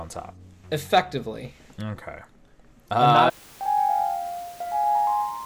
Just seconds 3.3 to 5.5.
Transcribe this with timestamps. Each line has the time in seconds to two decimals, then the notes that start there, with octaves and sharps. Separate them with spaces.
3.61 G5
3.65 G#5
3.77 G5
3.89 F5
4.01 F5
4.60 F5
4.72 G#5
4.84 G#5
4.95 A#5
5.07 C6